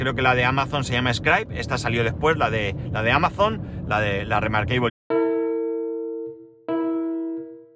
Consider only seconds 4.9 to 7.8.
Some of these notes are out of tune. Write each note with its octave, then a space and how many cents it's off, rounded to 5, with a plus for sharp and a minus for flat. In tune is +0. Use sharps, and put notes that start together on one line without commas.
E4 +0 A#4 -45
E4 -5 A#4 +20